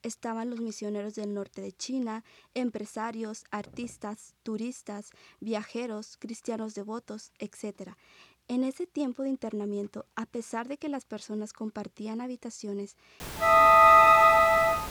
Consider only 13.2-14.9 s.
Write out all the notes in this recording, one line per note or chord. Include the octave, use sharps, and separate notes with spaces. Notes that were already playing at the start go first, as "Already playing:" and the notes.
E5 A5 D#6